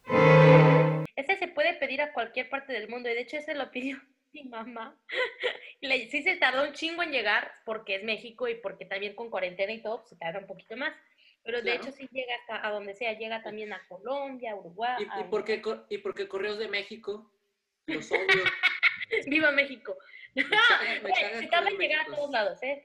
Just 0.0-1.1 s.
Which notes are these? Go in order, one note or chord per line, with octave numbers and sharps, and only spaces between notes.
D#3 C#4 A4 B4 C5